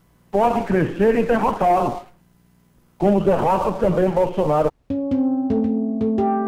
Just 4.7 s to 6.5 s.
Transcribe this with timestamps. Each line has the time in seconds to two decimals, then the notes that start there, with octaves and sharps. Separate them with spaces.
4.90 C#4
5.11 C4
5.50 A3
5.64 A3
6.01 A3
6.18 G4